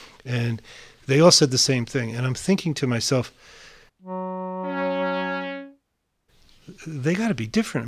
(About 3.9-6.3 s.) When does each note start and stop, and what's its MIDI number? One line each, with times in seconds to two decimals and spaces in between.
4.02 5.63 54
4.65 5.70 61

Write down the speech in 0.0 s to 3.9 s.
and they all said the same thing. And I'm thinking to myself,